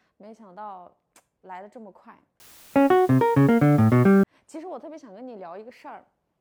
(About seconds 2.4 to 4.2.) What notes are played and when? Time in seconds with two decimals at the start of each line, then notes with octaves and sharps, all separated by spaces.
2.76 C#4
2.90 F#4
3.09 C3
3.21 A#4
3.36 C#3
3.49 A#3
3.61 D3
3.78 A2
3.92 B2
4.05 G3